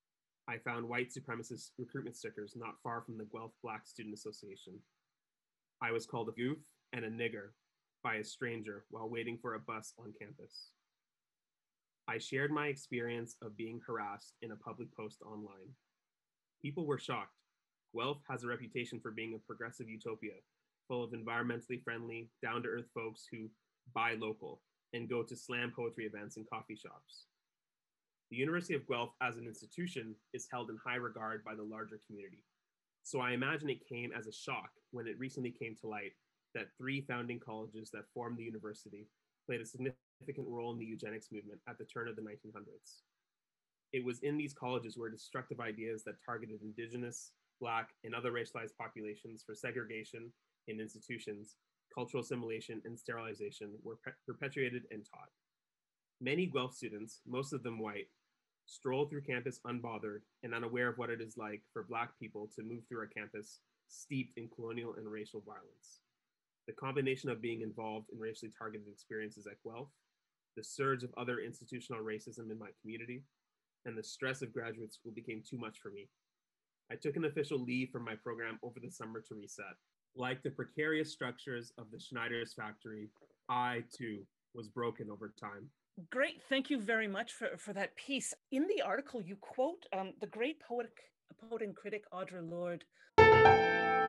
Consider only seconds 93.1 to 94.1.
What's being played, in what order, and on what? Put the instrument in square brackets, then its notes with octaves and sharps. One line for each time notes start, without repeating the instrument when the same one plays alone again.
[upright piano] A4
A4
G5